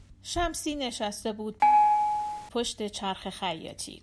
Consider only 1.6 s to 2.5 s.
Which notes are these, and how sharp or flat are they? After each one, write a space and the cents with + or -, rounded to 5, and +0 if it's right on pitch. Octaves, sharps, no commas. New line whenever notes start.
G#5 +20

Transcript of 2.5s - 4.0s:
پشت چرخ خیاطی.